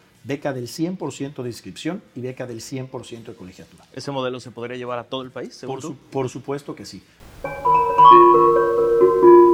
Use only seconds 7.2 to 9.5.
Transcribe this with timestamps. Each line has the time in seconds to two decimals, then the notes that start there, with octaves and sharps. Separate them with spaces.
7.44 C#5 G#5
7.65 A#4 B5
7.74 A#5
7.90 C#5
7.98 B5
8.05 C#6
8.11 F4
8.34 A#4
8.56 C#5
8.78 A#4
9.01 F#4
9.23 F4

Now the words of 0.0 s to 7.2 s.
beca del 100% de inscripción y beca del 100% de colegiatura. ¿Ese modelo se podría llevar a todo el país? Por, por supuesto que sí.